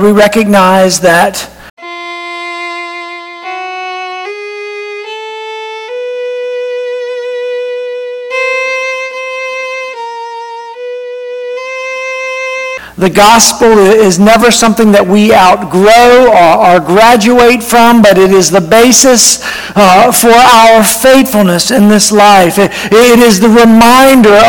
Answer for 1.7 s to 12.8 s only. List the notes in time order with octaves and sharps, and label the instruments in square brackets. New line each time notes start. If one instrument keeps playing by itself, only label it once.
[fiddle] F4
F#4
G#4
A4
B4
C5
C5
A#4
B4
C5